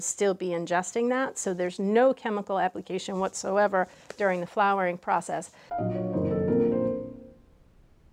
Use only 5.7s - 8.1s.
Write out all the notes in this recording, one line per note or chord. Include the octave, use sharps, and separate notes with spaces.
F5
A#1 A#2 F#3 A#3 F4 D#5
C#5
F#1 F2 D#3 A#3 D#4 C5
A4
A#1 A#2 F3 C4 A#4
A#4
C5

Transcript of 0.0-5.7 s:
still be ingesting that. So there's no chemical application whatsoever during the flowering process.